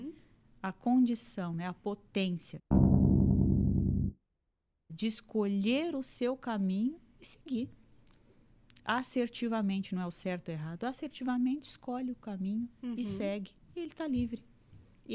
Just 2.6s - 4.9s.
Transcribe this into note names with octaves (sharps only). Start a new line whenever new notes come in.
F#1 C2